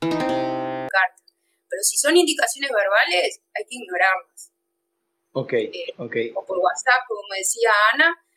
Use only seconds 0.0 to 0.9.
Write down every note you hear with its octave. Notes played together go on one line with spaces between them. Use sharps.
E3
D#4
C4
C3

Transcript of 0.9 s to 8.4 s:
carta. Pero si son indicaciones verbales, hay que ignorarlas. Ok, eh, ok. O por WhatsApp, como decía Ana,